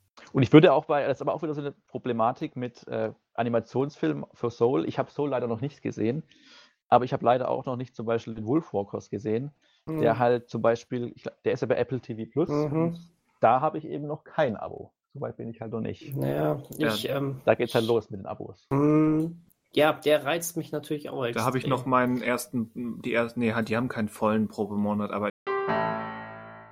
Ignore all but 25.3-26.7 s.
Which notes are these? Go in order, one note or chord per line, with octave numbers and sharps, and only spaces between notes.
G4 C6
A1 A2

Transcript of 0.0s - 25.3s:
Und ich würde auch bei, das ist aber auch wieder so eine Problematik mit äh, Animationsfilmen für Soul. Ich habe Soul leider noch nicht gesehen, aber ich habe leider auch noch nicht zum Beispiel den Wolfwalkers gesehen, mhm. der halt zum Beispiel, ich, der ist ja bei Apple TV Plus. Mhm. Da habe ich eben noch kein Abo. Soweit bin ich halt noch nicht. Naja, ich, ja, ähm, da geht's halt los mit den Abos. Hm, ja, der reizt mich natürlich auch extrem. Da habe ich noch meinen ersten, die ersten, nee, die haben keinen vollen Probemonat, aber